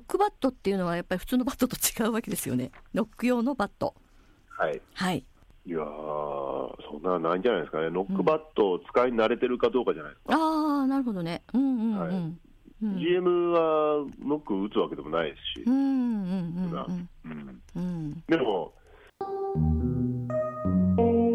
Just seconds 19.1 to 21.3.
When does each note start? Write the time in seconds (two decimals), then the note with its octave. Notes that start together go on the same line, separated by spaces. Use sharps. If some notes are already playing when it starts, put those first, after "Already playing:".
19.21 G4
19.55 D#2
19.80 B2
20.30 D#5
20.65 F#2
20.98 A#3